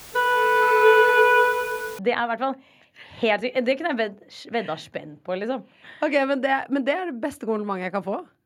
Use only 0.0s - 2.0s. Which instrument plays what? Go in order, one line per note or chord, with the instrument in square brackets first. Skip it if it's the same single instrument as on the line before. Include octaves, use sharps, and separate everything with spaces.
[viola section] A4 [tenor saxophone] B4